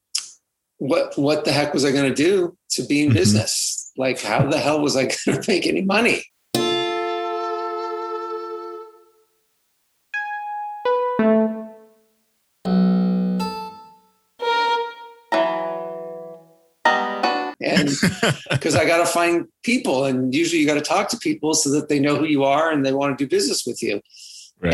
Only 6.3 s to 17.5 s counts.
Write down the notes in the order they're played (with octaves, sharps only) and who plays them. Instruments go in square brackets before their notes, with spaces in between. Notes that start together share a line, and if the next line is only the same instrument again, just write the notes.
[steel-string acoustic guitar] F4 [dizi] A4
[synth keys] G#5
B4
A3
[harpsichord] B1
A4
[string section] A#4
[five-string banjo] E3 F#3 A#5
G3 G#3 B3 D#5 A#5
D4 F#4 B4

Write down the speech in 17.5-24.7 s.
And because I got to find people, and usually you got to talk to people so that they know who you are and they want to do business with you. Right.